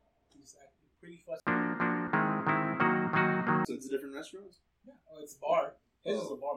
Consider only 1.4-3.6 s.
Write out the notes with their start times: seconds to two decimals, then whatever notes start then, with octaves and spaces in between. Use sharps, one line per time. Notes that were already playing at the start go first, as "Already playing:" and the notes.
1.47 F3 A#3 D4 F#4
1.80 F3 A#3 D4 F#4
2.13 D#3 G#3 C4 E4
2.47 D#3 G#3 C4 E4
2.80 D#3 F#3 A#3 D#4 F#4
3.13 D#3 F#3 A#3 D#4 F#4
3.47 D#3 F#3 A#3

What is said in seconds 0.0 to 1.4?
He's actually pretty fucking.